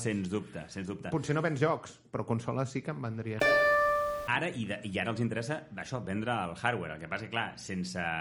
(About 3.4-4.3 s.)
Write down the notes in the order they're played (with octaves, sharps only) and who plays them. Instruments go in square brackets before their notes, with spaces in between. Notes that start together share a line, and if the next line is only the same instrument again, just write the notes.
[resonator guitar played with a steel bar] D5